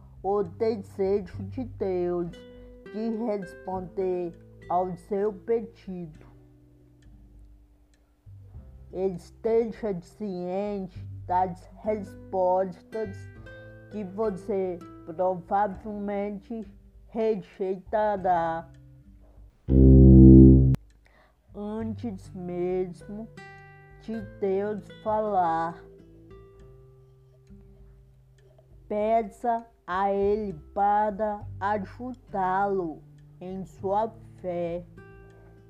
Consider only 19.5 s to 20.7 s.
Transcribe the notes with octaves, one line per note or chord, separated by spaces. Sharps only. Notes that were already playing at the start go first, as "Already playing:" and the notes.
C2